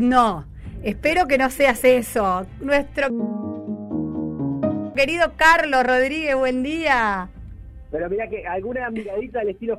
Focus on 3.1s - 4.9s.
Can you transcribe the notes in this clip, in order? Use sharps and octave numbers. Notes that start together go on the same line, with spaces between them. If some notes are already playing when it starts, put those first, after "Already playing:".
Already playing: A#3
G#3
G#2
G#3
D#2
D#2
C#3
G#2 D#5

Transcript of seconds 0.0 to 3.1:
no. Espero que no seas eso. Nuestro